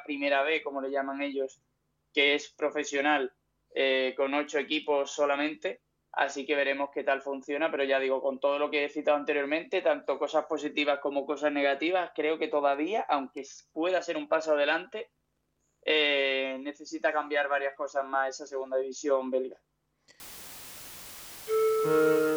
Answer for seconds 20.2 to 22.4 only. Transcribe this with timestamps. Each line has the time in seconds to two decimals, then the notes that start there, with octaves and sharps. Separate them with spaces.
21.48 A4
21.85 D#3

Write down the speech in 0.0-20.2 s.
primera B, como le llaman ellos, que es profesional, eh, con ocho equipos solamente. Así que veremos qué tal funciona, pero ya digo, con todo lo que he citado anteriormente, tanto cosas positivas como cosas negativas, creo que todavía, aunque pueda ser un paso adelante, eh, necesita cambiar varias cosas más esa segunda división belga.